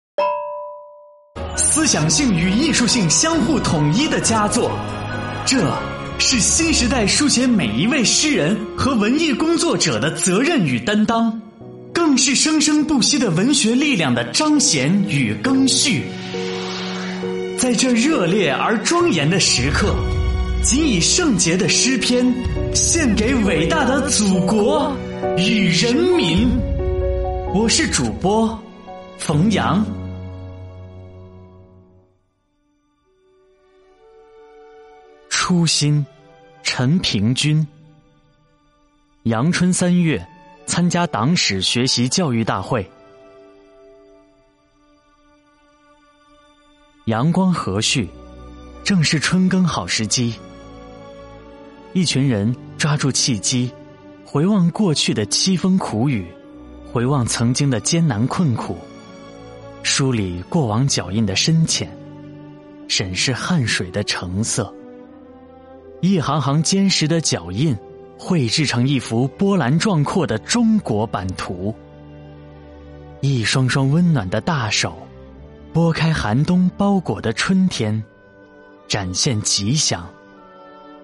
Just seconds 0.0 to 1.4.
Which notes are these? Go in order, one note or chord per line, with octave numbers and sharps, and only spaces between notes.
D5 A#5 B5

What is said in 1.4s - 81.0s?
思想性与艺术性相互统一的佳作，这是新时代书写每一位诗人和文艺工作者的责任与担当，更是生生不息的文学力量的彰显与更续。在这热烈而庄严的时刻，仅以圣洁的诗篇，献给伟大的祖国与人民。我是主播。冯阳，初心，陈平君。阳春三月，参加党史学习教育大会。阳光和煦，正是春耕好时机。一群人抓住契机，回望过去的凄风苦雨，回望曾经的艰难困苦。梳理过往脚印的深浅，审视汗水的成色，一行行坚实的脚印绘制成一幅波澜壮阔的中国版图。一双双温暖的大手，拨开寒冬包裹的春天，展现吉祥。